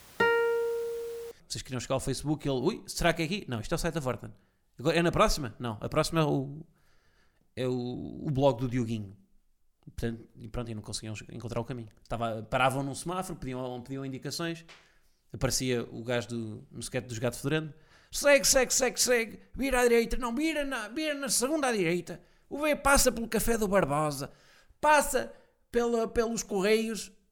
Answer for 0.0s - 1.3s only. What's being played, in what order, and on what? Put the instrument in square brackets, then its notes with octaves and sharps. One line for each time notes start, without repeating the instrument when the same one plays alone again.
[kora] A#4